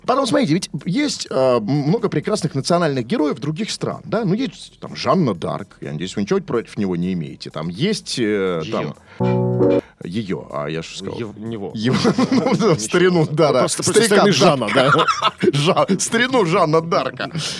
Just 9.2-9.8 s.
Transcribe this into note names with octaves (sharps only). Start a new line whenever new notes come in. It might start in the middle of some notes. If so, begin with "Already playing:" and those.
Already playing: B2 F#3 B3
B3 D4 F#4 A#4 C#5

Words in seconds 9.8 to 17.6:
ее, а я же сказал... Ев- него. Его, в старину, да, да. Просто Старика Жанна, да. Жан, старину Жанна Дарка.